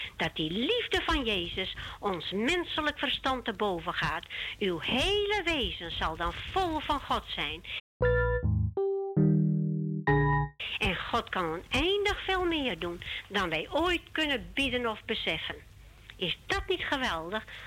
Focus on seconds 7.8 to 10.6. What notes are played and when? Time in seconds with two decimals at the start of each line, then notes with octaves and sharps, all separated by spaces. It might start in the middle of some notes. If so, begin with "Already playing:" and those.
8.01 A#1 B4 F6 A6
8.43 D#2 G#2
8.77 G4
9.17 D#3 G3
10.07 A#1 D3 G#4 G#5 B5 A#6